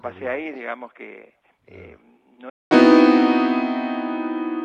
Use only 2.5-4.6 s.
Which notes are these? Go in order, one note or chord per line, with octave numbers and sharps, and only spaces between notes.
B3 C4 D#4 E4 F#4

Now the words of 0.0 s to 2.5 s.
pasé ahí, digamos que no